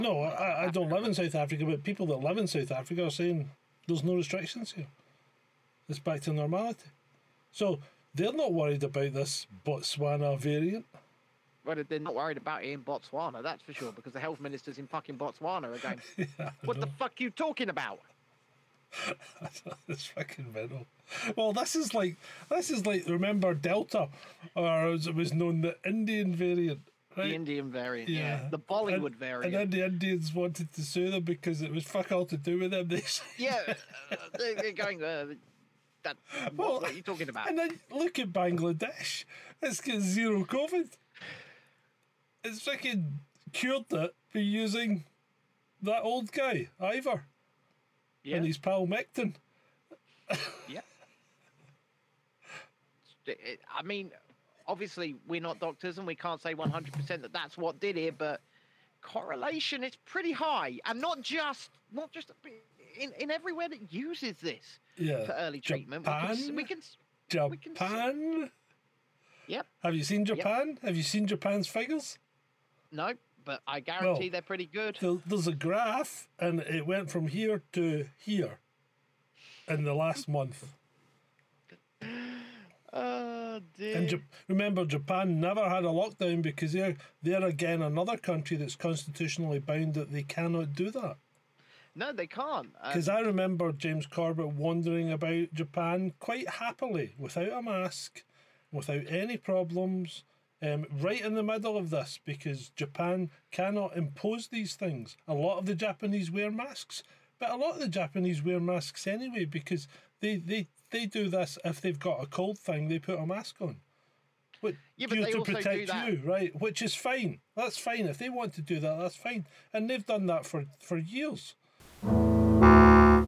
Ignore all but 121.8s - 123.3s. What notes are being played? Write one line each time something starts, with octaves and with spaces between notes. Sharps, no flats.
E2 A2
D2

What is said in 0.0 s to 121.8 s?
No, I, I don't live in South Africa, but people that live in South Africa are saying there's no restrictions here. It's back to normality. So they're not worried about this Botswana variant. Well, they're not worried about it in Botswana, that's for sure, because the health ministers in fucking Botswana are going, what the fuck are you talking about? it's fucking mental. Well, this is like this is like remember Delta, or as it was known, the Indian variant. Right? The Indian variant, yeah. The Bollywood and, variant. And then the Indians wanted to sue them because it was fuck all to do with them. They yeah, uh, they- they're going, uh, that, what, what are you talking about? And then look at Bangladesh. It's got zero COVID. It's freaking cured it by using that old guy, Ivor, Yeah. and his pal Mectin. Yeah. I mean, obviously, we're not doctors and we can't say 100% that that's what did it, but correlation is pretty high. And not just, not just in, in everywhere that uses this Yeah. for early treatment. We can, we can, s- we can Japan. yep, Have you seen Japan? Have you seen Japan's figures? No, but I guarantee Well, they're pretty good. There's a graph, and it went from here to here in the last month. Oh, dear. And Jap- remember, Japan never had a lockdown because they're they're again another country that's constitutionally bound that they cannot do that. no, they can't. Um, because I remember James Corbett wandering about Japan quite happily without a mask, without any problems, um, right in the middle of this because Japan cannot impose these things. A lot of the Japanese wear masks, but a lot of the Japanese wear masks anyway because they, they, they do this if they've got a cold thing, they put a mask on. But Yeah, but you they to also do protect that- you, right? Which is fine. That's fine. If they want to do that, that's fine. And they've done that for, for years.